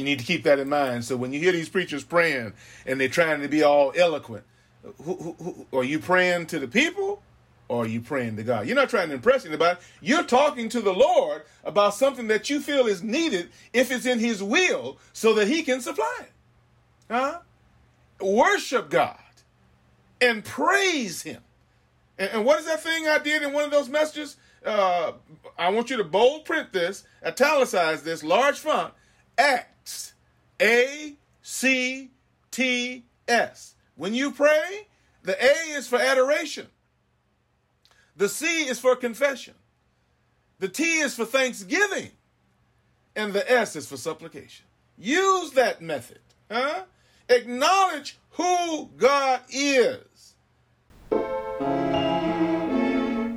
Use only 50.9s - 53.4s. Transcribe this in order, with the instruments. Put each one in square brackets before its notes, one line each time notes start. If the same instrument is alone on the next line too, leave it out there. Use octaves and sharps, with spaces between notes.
[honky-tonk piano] A3 A4 C5
[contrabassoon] C#3 [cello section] F3 E4
[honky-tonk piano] E5 G#5 F7
[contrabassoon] A2
[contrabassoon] F1 [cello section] A#3 C#4 A4